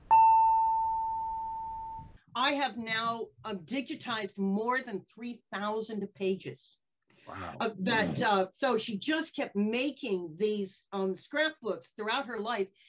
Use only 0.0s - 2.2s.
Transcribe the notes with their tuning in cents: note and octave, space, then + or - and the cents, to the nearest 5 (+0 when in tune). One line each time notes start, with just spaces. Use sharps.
A5 +30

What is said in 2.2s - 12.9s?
I have now uh, digitized more than 3,000 pages. Wow. Uh, that uh, so she just kept making these um, scrapbooks throughout her life.